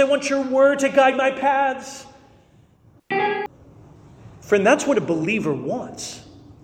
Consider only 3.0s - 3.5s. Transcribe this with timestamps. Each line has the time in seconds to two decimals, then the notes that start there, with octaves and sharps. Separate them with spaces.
3.12 G4
3.20 G#4